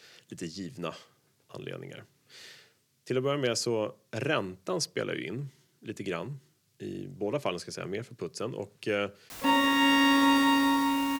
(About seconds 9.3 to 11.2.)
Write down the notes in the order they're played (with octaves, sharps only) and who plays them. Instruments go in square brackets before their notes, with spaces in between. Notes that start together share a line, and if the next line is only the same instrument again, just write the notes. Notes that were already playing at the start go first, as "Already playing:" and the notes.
[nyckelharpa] C#4 A#5